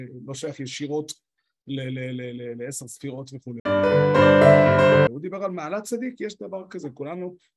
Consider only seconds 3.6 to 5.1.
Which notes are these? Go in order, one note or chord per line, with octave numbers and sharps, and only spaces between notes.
G2 D5
B4
D3
G2 C5
D5
D3 E5
G2
C5
D3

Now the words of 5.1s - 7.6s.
הוא דיבר על מעלת צדיק, יש דבר כזה, כולנו,